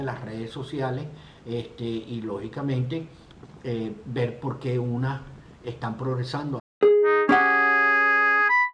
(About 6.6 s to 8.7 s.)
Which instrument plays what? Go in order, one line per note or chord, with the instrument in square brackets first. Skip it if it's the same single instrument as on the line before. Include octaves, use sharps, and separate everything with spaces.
[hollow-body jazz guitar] G#4
[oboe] D#4
[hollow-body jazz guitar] C#4 G4 F#5 [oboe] G#4
[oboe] B5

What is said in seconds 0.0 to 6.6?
las redes sociales, este, y lógicamente eh, ver por qué unas están progresando